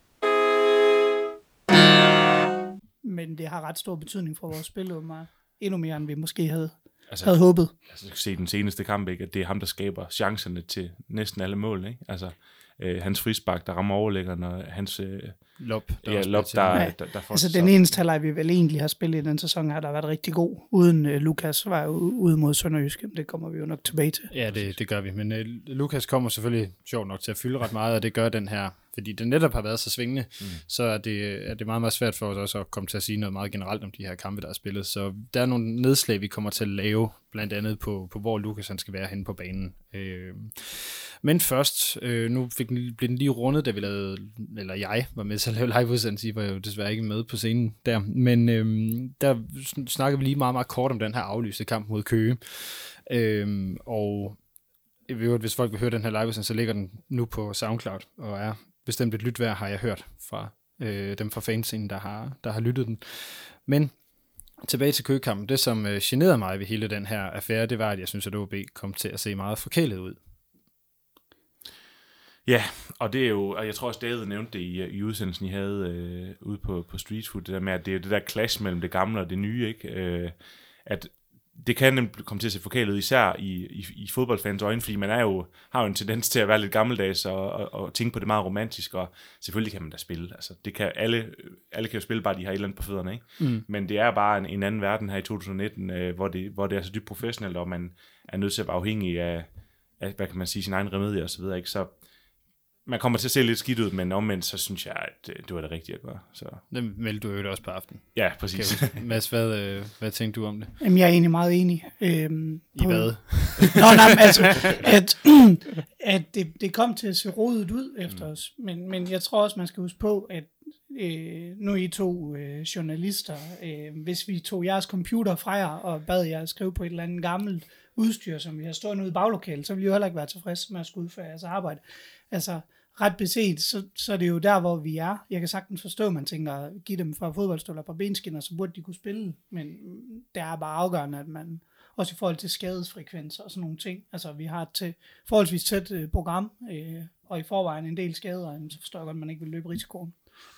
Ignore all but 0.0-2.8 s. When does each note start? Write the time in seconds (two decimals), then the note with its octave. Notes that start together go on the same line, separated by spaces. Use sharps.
0.23 C4 E4 G#4
1.69 A#2 D#3 F3 G3 D#4 F4 F#4